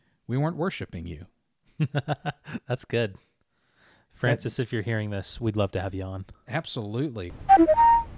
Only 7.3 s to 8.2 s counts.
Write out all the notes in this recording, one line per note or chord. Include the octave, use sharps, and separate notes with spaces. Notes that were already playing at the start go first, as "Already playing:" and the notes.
G5
E4
D#5
A#5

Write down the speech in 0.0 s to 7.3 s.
We weren't worshiping you." that's good francis if you're hearing this we'd love to have you on Absolutely.